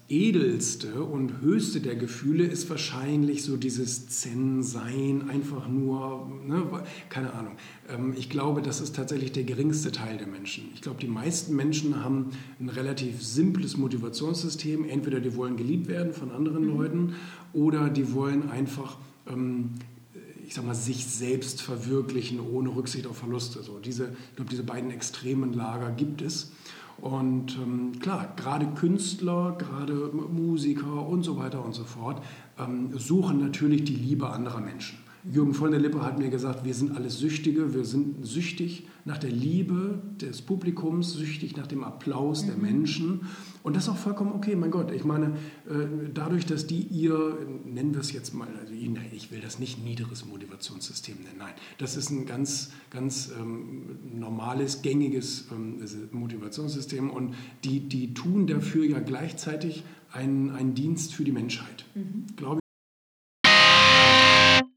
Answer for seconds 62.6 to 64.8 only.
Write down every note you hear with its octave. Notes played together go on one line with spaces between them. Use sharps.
C4 D#5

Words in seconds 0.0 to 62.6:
edelste und höchste der Gefühle ist wahrscheinlich so dieses Zen-Sein, einfach nur, ne, keine Ahnung. Ähm, ich glaube, das ist tatsächlich der geringste Teil der Menschen. Ich glaube, die meisten Menschen haben ein relativ simples Motivationssystem. Entweder die wollen geliebt werden von anderen mhm. Leuten oder die wollen einfach ähm, ich sag mal, sich selbst verwirklichen ohne Rücksicht auf Verluste. So diese, ich glaube, diese beiden extremen Lager gibt es. Und ähm, klar, gerade Künstler, gerade Musiker und so weiter und so fort ähm, suchen natürlich die Liebe anderer Menschen. Jürgen von der Lippe hat mir gesagt, wir sind alles Süchtige, wir sind süchtig nach der Liebe des Publikums, süchtig nach dem Applaus mhm. der Menschen. Und das ist auch vollkommen okay, mein Gott. Ich meine, äh, dadurch, dass die ihr, nennen wir es jetzt mal, also ich will das nicht niederes Motivationssystem nennen, nein, das ist ein ganz, ganz ähm, normales, gängiges ähm, Motivationssystem und die, die tun dafür ja gleichzeitig einen, einen Dienst für die Menschheit, mhm. glaube